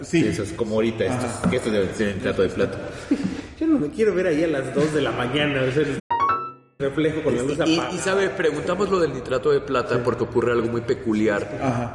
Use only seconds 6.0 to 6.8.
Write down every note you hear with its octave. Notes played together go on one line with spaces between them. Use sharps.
A#5
C#6
E6